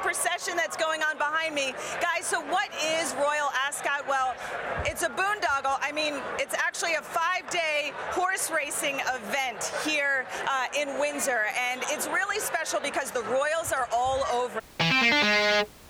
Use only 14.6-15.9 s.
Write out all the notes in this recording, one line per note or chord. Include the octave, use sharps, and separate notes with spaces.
E3
C4
A#3
D4
G#3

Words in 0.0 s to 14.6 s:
procession that's going on behind me. Guys, so what is Royal Ascot? Well, it's a boondoggle. I mean, it's actually a five day horse racing event here uh, in Windsor. And it's really special because the royals are all over